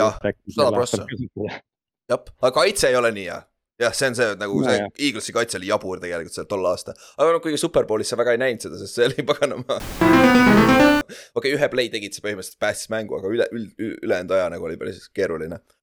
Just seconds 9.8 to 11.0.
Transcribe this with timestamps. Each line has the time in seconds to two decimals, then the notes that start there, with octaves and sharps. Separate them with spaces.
10.01 A2 F3 E4
10.13 C4
10.24 B3
10.35 B3
10.46 C3 E3 G#3
10.57 A3
10.69 C4
10.80 D4